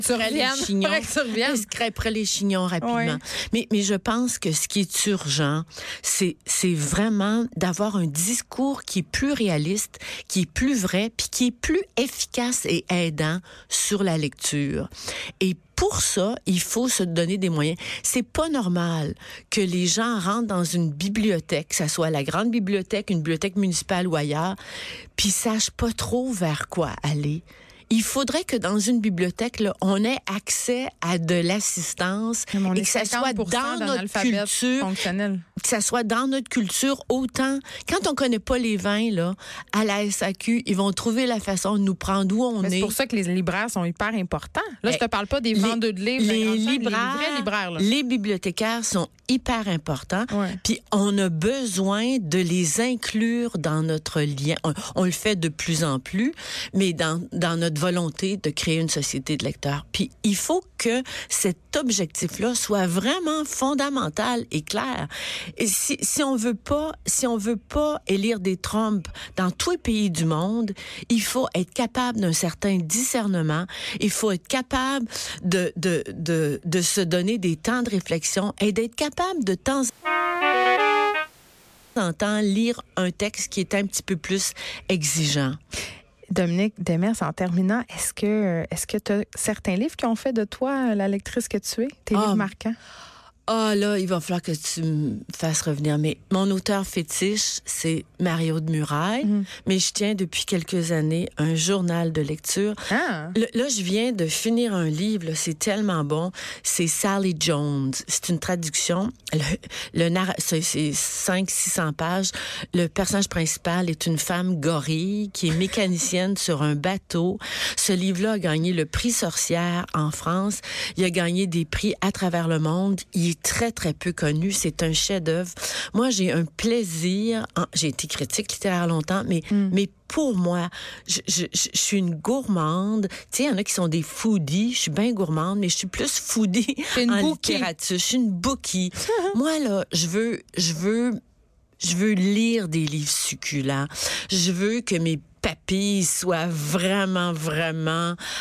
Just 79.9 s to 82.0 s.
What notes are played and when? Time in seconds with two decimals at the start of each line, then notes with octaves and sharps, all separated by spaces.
80.05 D#4 F4
80.41 D4 F#4
80.53 B3
80.65 B3
80.77 D4 G#4
81.14 D#4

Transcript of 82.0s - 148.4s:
en temps lire un texte qui est un petit peu plus exigeant. Dominique Demers, en terminant, est-ce que est-ce que tu as certains livres qui ont fait de toi la lectrice que tu es, tes livres ah, marquants? Ah là, il va falloir que tu me fasses revenir. Mais mon auteur fétiche, c'est Mario de Muraille. Mhm. Mais je tiens depuis quelques années un journal de lecture. Ah. là, je viens de finir un livre. C'est tellement bon. C'est Sally Jones. C'est une traduction. Le, le c'est 500-600 pages. Le personnage principal est une femme gorille qui est mécanicienne sur un bateau. Ce livre-là a gagné le prix sorcière en France. Il a gagné des prix à travers le monde. Il très, très peu connu. C'est un chef-d'œuvre. Moi, j'ai un plaisir. J'ai été critique littéraire longtemps, mais, hmm. mais pour moi, je, je, je, suis une gourmande. Tu sais, il y en a qui sont des foodies. Je suis bien gourmande, mais je suis plus foodie en littérature. Je suis une bookie. moi, là, je veux, je veux, je veux lire des livres succulents. Je veux que mes papilles soient vraiment, vraiment